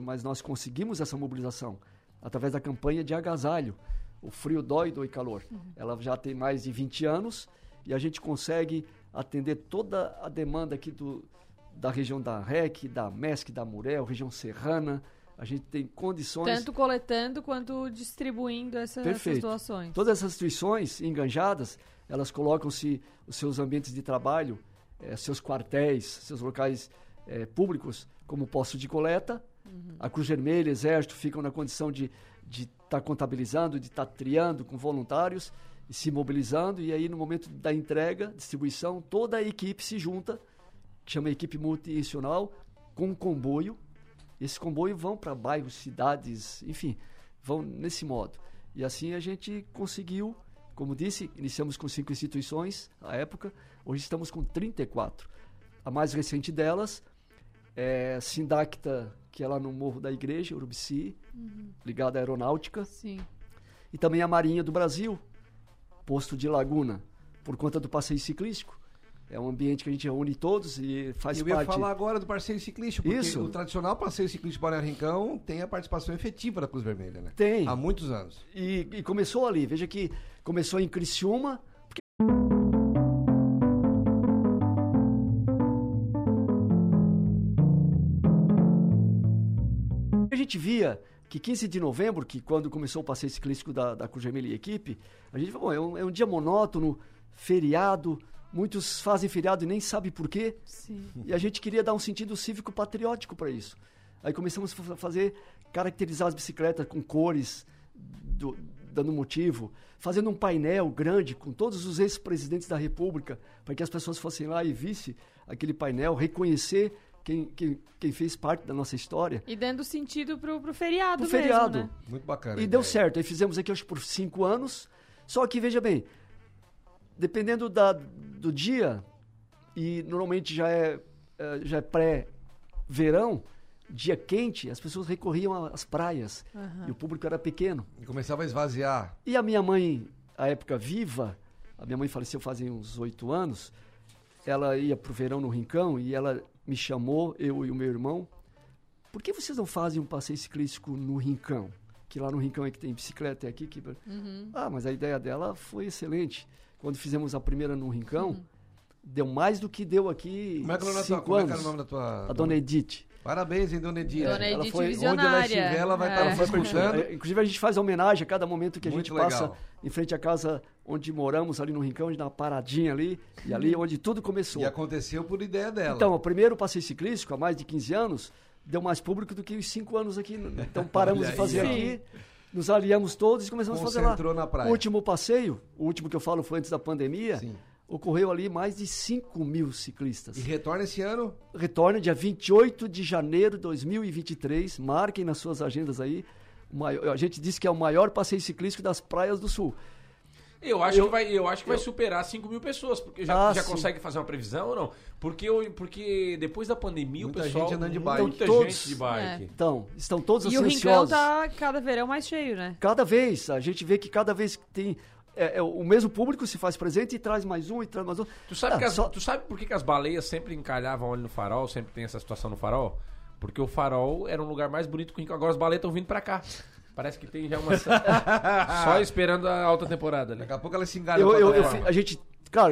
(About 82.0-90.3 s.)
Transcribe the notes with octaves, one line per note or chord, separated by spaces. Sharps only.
A3
C2 G#3 B3
G#3 B3
C2
A3 C4
C3 B3 D4
C3 A3 C4
G#1 B3 D4
A3 C4
G#1
A3 C4
B3
G#1 A3 C4
G#3 B3
G#2 B3 D4
B3 D4
B1 A3 C4
A2
C4
B1 B3 D4
A2
D4
G#2 A3 C4
C4
G#3 B3
G#2
F3 A3
G#1 E3 G#3
G#1
E1 D3 F3
E1
D3 E3 G#3
G#3
D3 F3 A3
A2
A2
B1
B1
G#3